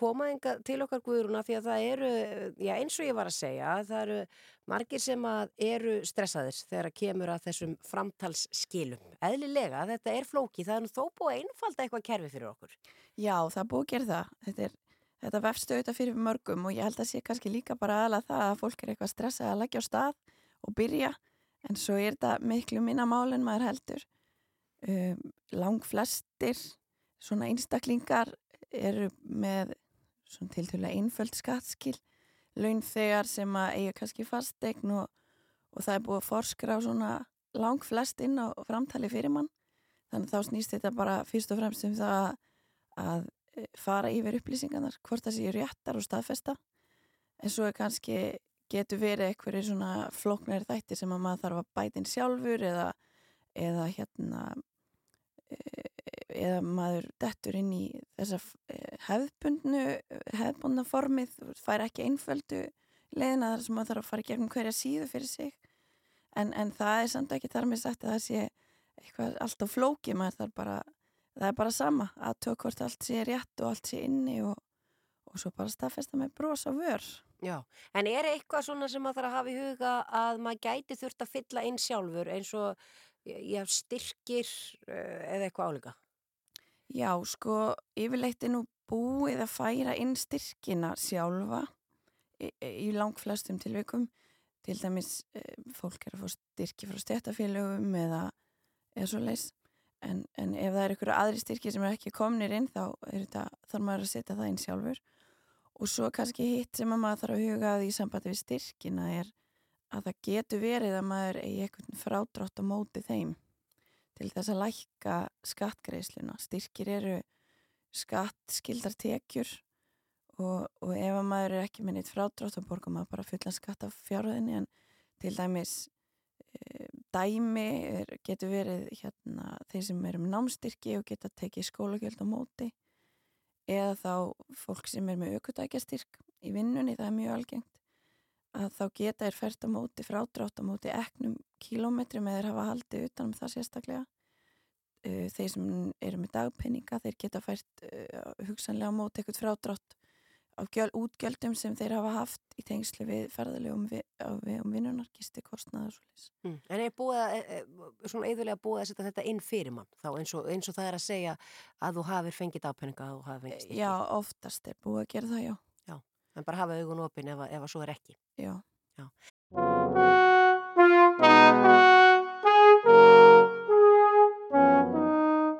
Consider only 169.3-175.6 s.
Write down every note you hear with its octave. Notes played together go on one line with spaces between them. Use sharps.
F2 C#3 F#3 B3 F4
F#4
F4
B2 G#3 B3 D#4
F#4
G#4
C#3 F#3 A#3 A#4
G#4
F#2 F3 B3 C#4
D#4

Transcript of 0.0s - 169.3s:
koma hingað til okkar Guðrúna því að það eru, já eins og ég var að segja, það eru margir sem að eru stressaðir þegar að kemur að þessum framtalsskilum. Eðlilega, þetta er flóki, það er nú þó búið að einfalda eitthvað kerfi fyrir okkur. Já, það búið að gera það. Þetta, þetta vefstu auðvitað fyrir mörgum og ég held að sé kannski líka bara aðalega það að fólk er eitthvað stressað að leggja á stað og byrja en svo er þetta miklu minna mál en maður heldur. Um, lang flestir svona einstaklingar eru með svona tiltölulega einföld skattskil launþegar sem að eiga kannski fastegn og, og það er búið að forskra á svona lang flest inn á framtali fyrir mann. Þannig þá snýst þetta bara fyrst og fremst um það að fara yfir upplýsingarnar hvort það séu réttar og staðfesta. En svo er kannski getur verið eitthvað svona flóknari þættir sem að maður þarf að bæta inn sjálfur eða, eða hérna eða maður dettur inn í þessa hefðbundnu hefðbundna formið fær ekki einföldu leiðina þar sem maður þarf að fara gegnum hverja síðu fyrir sig. En, en það er samt ekki þar með sagt að það sé eitthvað alltaf flókið maður þarf bara, það er bara sama að tök hvort allt sé rétt og allt sé inni og, og svo bara staðfesta með bros og vör. Já, en er eitthvað svona sem maður þarf að hafa í huga að maður gæti þurft að fylla inn sjálfur eins og já, styrkir eh, eða eitthvað áleika? Já, sko, yfirleitt er nú búið að færa inn styrkina sjálfa í, í langflestum tilvikum. Til dæmis eh, fólk er að fá styrki frá stjættafélögum eða, eða svo leis. En, en ef það er einhverju aðri styrki sem er ekki komnir inn þá þetta, þarf maður að setja það inn sjálfur. Og svo kannski hitt sem að maður þarf að huga að í sambandi við styrkina er að það getur verið að maður eigi eitthvað frádrátt á móti þeim til þess að lækka skattgreiðsluna. Styrkir eru skattskildar tekjur og, og ef að maður er ekki með neitt frádrátt þá borgar maður bara fullan skatt af fjárhæðinni en til dæmis e, dæmi er, getur verið hérna, þeir sem eru með námstyrki og geta tekið skólagjöld á móti eða þá fólk sem er með aukutækjastyrk í vinnunni, það er mjög algengt að þá geta er fært á móti frádrátt á móti eknum kílómetrum eða hafa haldið utanum það sérstaklega þeir sem eru með dagpenninga þeir geta fært uh, hugsanlega á móti eitthvað frádrátt gjöl, útgjöldum sem þeir hafa haft í tengsli við ferðilegum við, við um vinnunar, gisti, kostnaðar. Mm. En er búið e, e, svona eðulega búið að setja þetta inn fyrir mann þá eins og, eins og það er að segja að þú hafið fengið dagpenninga að þú hafið fengið styrki? Já, oftast er búið að gera það, já. En bara hafa augun opinn ef, ef að svo er ekki. Já. Já.